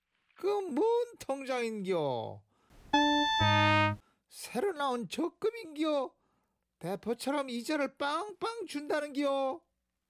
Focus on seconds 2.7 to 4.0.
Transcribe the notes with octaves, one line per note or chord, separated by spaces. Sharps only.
D4 A5
G#2 D#4